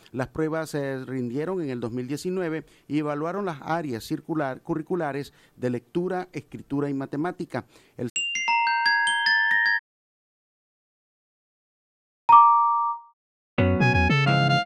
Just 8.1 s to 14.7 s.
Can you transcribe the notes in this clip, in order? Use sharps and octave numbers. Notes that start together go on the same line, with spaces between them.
F7
C7
A#5
G6
G#6
G7
A6
A#6
G#6
A#5 D6
F#2 F#3 B3 C#4
B2 G#5
E2 G#5
C#3 A4
F2 G#2 E3 F5
F5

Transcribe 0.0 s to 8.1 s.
Las pruebas se rindieron en el 2019 y evaluaron las áreas circular, curriculares de lectura, escritura y matemática. El